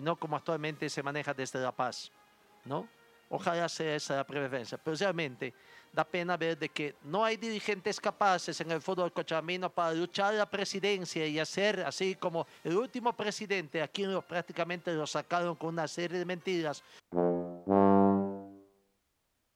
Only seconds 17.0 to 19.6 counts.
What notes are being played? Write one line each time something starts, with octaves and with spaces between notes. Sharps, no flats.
F2
G2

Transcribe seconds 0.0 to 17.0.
no como actualmente se maneja desde La Paz, ¿no? Ojalá sea esa la preferencia, pero realmente da pena ver de que no hay dirigentes capaces en el fútbol cochabambino para luchar la presidencia y hacer así como el último presidente, aquí lo, prácticamente lo sacaron con una serie de mentiras,